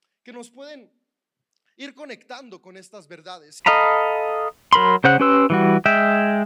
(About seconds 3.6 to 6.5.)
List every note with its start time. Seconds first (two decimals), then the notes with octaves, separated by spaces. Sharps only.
3.66 A4 D#5 F5 A#5 B5
4.73 F#3 A#4 B5 C6
5.04 C#3 C5 F#5 F#6
5.20 C#4 G4 B4 C6 E6
5.50 E3 G3 F#4
5.86 G#3 E5 G5